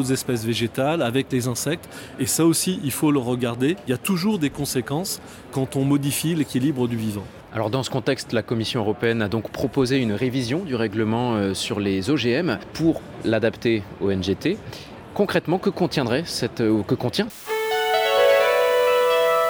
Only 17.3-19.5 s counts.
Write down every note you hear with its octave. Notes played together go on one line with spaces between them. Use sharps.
A4
F#5
E5
C#5
B4
C#5
B4 D5
E5
E5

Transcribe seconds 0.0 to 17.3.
autres espèces végétales, avec les insectes, et ça aussi il faut le regarder. Il y a toujours des conséquences quand on modifie l'équilibre du vivant. Alors dans ce contexte, la Commission européenne a donc proposé une révision du règlement sur les OGM pour l'adapter au NGT. Concrètement, que, contiendrait cette, que contient